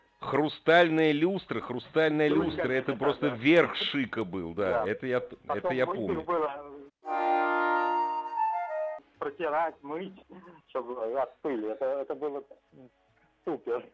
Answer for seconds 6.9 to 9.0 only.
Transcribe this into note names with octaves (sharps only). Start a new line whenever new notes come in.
D4 F4 A#4 D#5 G5
A#5
A#5
A5
F5
D#5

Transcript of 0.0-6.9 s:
Хрустальная люстра, хрустальная люстра, это просто верх шика был, да, да. это я, это я помню. было